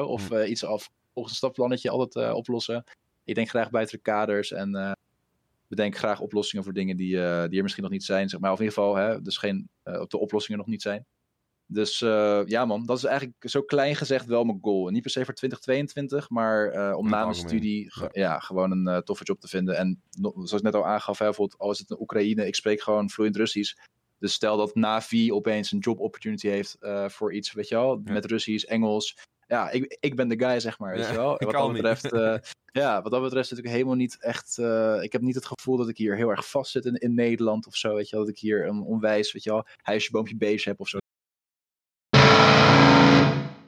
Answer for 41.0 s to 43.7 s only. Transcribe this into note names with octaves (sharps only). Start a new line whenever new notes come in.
C#3 A3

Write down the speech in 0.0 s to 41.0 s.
Of uh, iets af, volgens een stapplannetje altijd uh, oplossen. Ik denk graag buiten de kaders en bedenk graag oplossingen voor dingen die, die er misschien nog niet zijn, zeg maar. Of in ieder geval, hè, dus geen, op de oplossingen nog niet zijn. Dus ja man, dat is eigenlijk zo klein gezegd wel mijn goal. En niet per se voor 2022, maar om na mijn studie ja. gewoon een toffe job te vinden. En zoals ik net al aangaf, hè, bijvoorbeeld al is het in Oekraïne, ik spreek gewoon vloeiend Russisch. Dus stel dat Navi opeens een job opportunity heeft uh, voor iets, weet je wel, met Russisch, Engels. Ja, ik, ik ben de guy, zeg maar, weet je wel. Wat dat betreft, uh, ja, wat dat betreft natuurlijk helemaal niet echt... Uh, ik heb niet het gevoel dat ik hier heel erg vast zit in, in Nederland of zo, weet je wel. Dat ik hier een onwijs, weet je wel, huisje, boompje, beestje heb of zo.